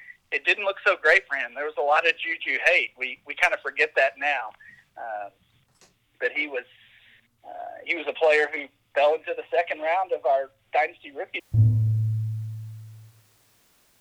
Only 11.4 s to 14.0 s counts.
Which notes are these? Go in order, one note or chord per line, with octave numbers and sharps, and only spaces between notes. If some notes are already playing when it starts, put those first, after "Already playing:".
A2 B3